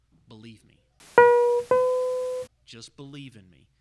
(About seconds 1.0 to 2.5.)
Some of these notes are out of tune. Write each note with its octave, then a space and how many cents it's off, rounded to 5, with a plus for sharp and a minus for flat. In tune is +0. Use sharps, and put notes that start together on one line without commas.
B4 -45
B4 +40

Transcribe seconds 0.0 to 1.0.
Believe me.